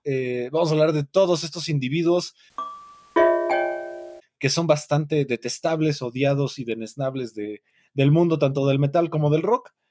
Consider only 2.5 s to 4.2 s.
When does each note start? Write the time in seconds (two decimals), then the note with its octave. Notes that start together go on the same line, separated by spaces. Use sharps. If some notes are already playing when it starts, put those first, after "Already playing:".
2.58 D6
3.16 F4 G#4 C#5 D#5 E5
3.50 C#5 D#5 G5 G#5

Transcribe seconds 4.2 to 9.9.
que son bastante detestables, odiados y denesnables de, del mundo, tanto del metal como del rock.